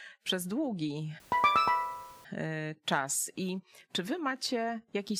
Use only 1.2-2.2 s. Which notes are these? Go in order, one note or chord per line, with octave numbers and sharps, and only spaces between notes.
B5
D6
E6
B5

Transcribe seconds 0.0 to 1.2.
przez długi